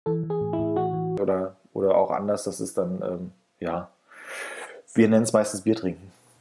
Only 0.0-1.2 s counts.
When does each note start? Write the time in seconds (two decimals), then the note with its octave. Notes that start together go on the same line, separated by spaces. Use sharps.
0.06 E3 A4
0.23 E3
0.30 G#4
0.41 A2
0.53 E4
0.59 A2
0.76 E3 F#4
0.93 E3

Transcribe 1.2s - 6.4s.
oder, oder auch anders, das ist dann, ähm, ja, wir nennen es meistens Bier trinken.